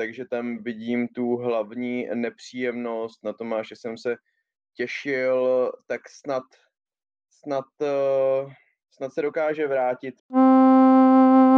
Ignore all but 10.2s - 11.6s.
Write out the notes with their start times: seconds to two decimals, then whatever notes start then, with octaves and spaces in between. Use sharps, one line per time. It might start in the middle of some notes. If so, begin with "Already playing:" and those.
10.33 C4